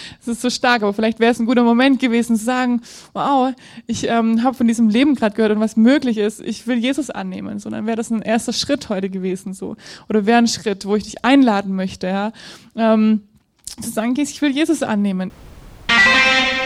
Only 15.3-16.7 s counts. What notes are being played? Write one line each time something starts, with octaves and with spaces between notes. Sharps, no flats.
A#3
G4
C5
C4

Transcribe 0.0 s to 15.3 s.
ist es so stark. Aber vielleicht wäre es ein guter Moment gewesen zu sagen, wow, ich ähm, habe von diesem Leben gerade gehört und was möglich ist, ich will Jesus annehmen. So, dann wäre das ein erster Schritt heute gewesen, so. Oder wäre ein Schritt, wo ich dich einladen möchte, ja. Ähm, zu sagen, ich will Jesus annehmen.